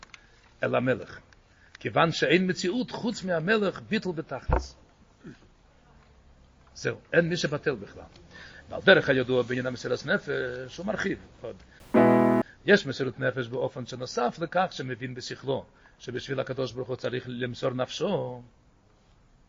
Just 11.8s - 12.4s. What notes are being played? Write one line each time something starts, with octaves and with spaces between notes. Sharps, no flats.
B2 G#3 B3 E4